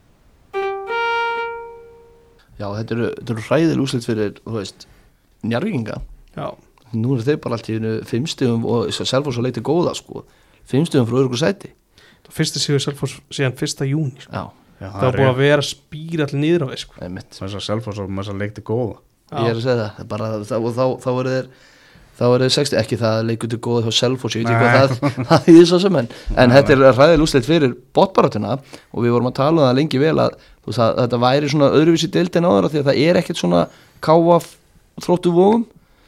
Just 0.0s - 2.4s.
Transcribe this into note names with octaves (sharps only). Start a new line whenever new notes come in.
G4
A#4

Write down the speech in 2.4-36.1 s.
Já, þetta eru, þetta eru hræðil úslit fyrir, þú veist, njarvíkinga. Já, Nú er þeir bara allt í hennu fimmstegum og Selfoss að leiti góða, sko. Fimmstegum frá örugu sæti. það fyrsta sigur Selfoss síðan fyrsta júni sko. Já, Já, það var búið að vera að spýra allir niður á því sko. Selfoss og að leikti góða Ég er að segja það, það er bara, þá, og þá, þá eru þeir, þá eru þeir 60, ekki það að leikur til góða hjá Selfoss, ég veit ekki hvað það, það er svo sem en, en Nei, þetta er hræðil úslit fyrir botbaratuna og við vorum að tala um það lengi vel að, þú veist, að þetta væri svona öðruvísi deildin áður af því að það er ekkert svona káfa þróttu vógum